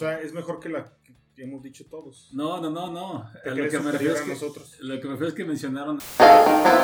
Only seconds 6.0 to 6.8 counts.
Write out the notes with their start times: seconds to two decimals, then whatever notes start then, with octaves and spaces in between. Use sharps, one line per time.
6.20 D#3 G#4 A4 D#5 F5
6.46 D#3
6.65 B3 C4 E4 F4